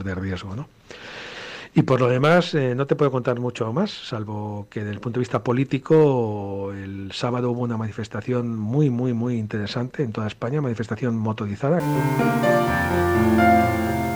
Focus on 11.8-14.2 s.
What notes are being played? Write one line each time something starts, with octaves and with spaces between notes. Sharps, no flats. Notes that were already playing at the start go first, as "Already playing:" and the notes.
Already playing: D3 D4 C5
C3
A#3
F3 D5
F2
F3
A2
C4 F5
A2
C3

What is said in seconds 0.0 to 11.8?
de riesgo. ¿no? Y por lo demás, eh, no te puedo contar mucho más, salvo que desde el punto de vista político, el sábado hubo una manifestación muy, muy, muy interesante en toda España, manifestación motorizada